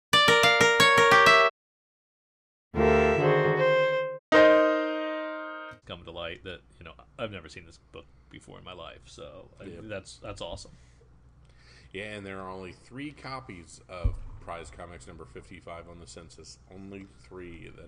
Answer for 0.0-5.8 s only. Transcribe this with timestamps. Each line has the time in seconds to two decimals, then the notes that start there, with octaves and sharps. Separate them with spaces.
0.13 D5
0.28 A#4
0.43 F5
0.61 A#4
0.80 C#5
0.98 A#4
1.11 G4
1.26 E5
2.75 D2 F4 G4 A4 A#4 E5
3.19 D3 D#3 F#4 G#4 C5
3.57 C5
4.32 D#4 A#4 C5 D#5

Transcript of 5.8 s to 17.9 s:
come to light. That you know I've never seen this book before in my life, so I, that's that's awesome. Yeah, and there are only three copies of Prize Comics number 55 on the census. Only three. That